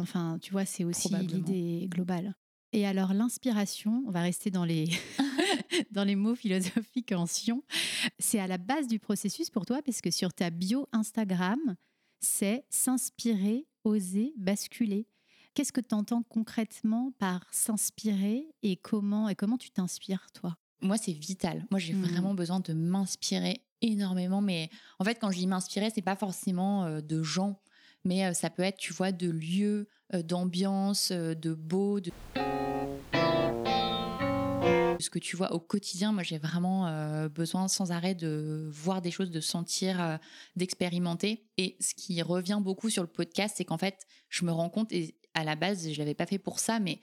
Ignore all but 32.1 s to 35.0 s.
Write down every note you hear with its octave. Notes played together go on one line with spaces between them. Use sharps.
C#3 C4 F#4 G#4
A#2 C#3 E3 C4 D4 E4
F3 A3 C4
F#2 A#2 C#4 C#5
F3 A#3 B3 D5